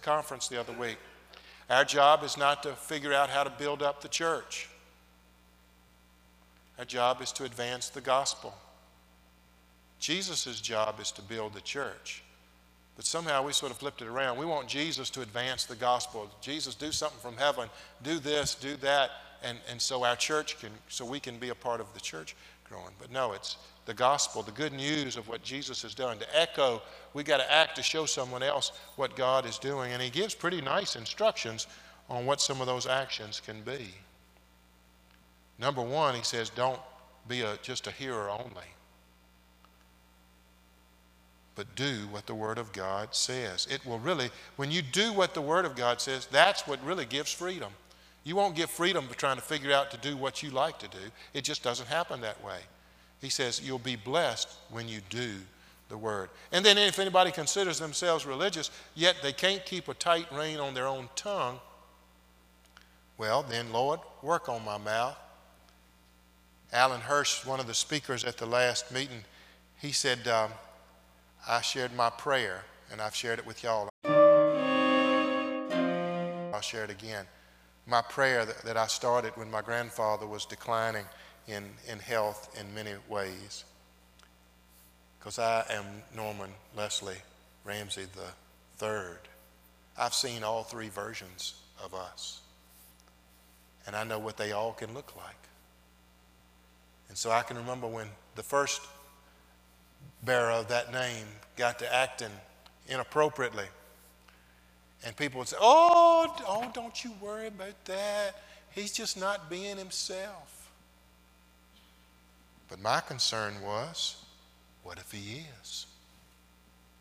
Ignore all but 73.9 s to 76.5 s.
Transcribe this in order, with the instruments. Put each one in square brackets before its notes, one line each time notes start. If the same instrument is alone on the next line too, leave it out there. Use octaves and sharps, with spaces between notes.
[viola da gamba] D#3 [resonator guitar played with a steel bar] D5
[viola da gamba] C4 D#4 C#5
[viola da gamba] F3 [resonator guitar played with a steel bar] C4 F4 D#5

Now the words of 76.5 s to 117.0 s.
I'll share it again. My prayer that, that I started when my grandfather was declining in, in health in many ways. Because I am Norman Leslie Ramsey the third. I've seen all three versions of us. And I know what they all can look like. And so I can remember when the first bearer of that name got to acting inappropriately. And people would say, Oh, oh, don't you worry about that. He's just not being himself. But my concern was, what if he is?